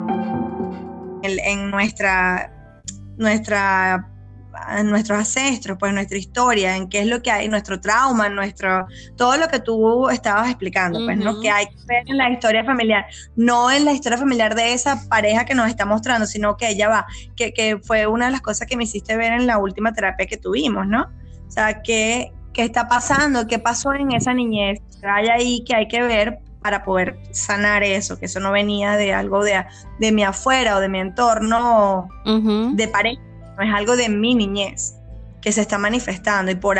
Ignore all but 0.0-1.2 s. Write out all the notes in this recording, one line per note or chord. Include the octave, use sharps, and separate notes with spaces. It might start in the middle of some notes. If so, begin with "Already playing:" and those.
Already playing: A2 F3
F#3 G5
E2
F#3